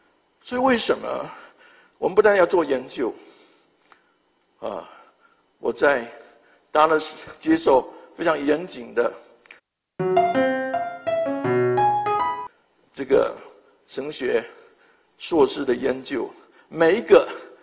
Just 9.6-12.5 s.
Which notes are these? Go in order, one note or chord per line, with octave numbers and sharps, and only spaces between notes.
F#3
F5
C4
F5
E5
C#4
B2
G#5
G#4
B5